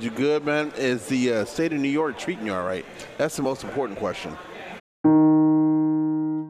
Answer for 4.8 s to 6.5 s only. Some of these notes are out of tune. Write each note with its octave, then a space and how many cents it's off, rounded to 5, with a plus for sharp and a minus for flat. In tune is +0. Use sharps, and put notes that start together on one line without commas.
D#3 +0